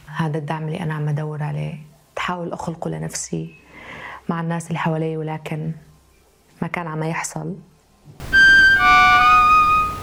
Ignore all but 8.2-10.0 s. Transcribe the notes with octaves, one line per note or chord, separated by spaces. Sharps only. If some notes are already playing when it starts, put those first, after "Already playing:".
G6
F#5 D6
D#6